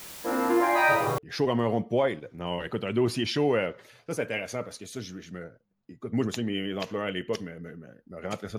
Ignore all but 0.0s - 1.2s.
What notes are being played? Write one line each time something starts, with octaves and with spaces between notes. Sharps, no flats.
F3 A#3 C4 D4 E4
F4
D5 F5 G5 G#5 A#5 C6
D5 D#5 G5 A#5 B5 D#6
A2 C#3
E2 G2 B2 D3 E3